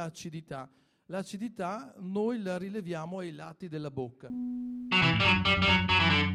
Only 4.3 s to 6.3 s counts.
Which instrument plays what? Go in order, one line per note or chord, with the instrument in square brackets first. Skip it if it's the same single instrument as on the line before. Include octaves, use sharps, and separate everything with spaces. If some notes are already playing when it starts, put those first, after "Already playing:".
Already playing: [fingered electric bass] B3
[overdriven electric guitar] F#3
[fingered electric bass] C3 [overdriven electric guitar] E3
[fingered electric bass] A2
[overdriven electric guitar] G3
[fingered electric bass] G2 [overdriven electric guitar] F#3
[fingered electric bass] F#2
[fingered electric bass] F#2 [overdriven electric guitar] G3
[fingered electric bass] F#2
[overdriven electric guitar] G3
[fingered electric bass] F#2 [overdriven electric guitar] F#3
[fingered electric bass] F#2
[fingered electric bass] F#2 [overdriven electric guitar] F#3
[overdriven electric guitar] E3
D3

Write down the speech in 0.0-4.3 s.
acidità. L'acidità noi la rileviamo ai lati della bocca,